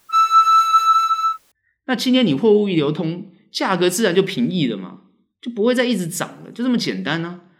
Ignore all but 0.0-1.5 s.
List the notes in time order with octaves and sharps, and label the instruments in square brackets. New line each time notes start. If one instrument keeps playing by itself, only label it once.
[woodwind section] E6